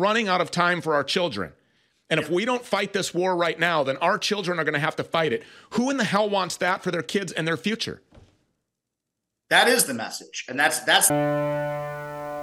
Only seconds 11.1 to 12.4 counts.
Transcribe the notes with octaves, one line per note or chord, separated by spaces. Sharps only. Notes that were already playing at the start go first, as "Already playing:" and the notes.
Already playing: D3 D4